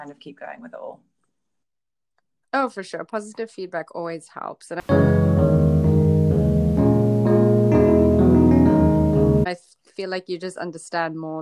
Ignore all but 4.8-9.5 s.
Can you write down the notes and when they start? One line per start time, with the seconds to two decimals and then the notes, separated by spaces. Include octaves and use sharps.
4.89 F#2 C#3 E3 G#3 C#5
5.37 E2 D#3 G#3
5.84 F#2 D#3 G#3 D#4
6.31 D#2 C#3 E3 G#3
6.77 A#2 G#3 C#4
7.25 A#2 G#3
7.72 E2 B2 G#3 D#4
7.88 E4
8.19 E2 B2 F#3
8.35 D#4
8.51 C#4
8.66 D#2 D#3 G#3 D#4
9.13 D#2 C#3 G#3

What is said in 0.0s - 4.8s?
kind of keep going with it all. Oh, for sure. Positive feedback always helps. And